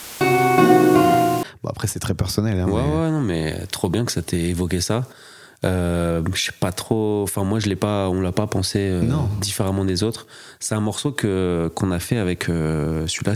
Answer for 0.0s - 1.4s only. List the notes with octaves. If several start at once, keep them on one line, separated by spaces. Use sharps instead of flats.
C3 F#4
F3 A#3 D#4 F#4
B2 F4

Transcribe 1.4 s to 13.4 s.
Bon, après, c'est très personnel. hein, Ouais, mais- ouais, non, mais trop bien que ça t'ait évoqué ça. Euh, je sais pas trop. Enfin, moi, je l'ai pas. On l'a pas pensé euh, différemment des autres. C'est un morceau que qu'on a fait avec euh, celui-là.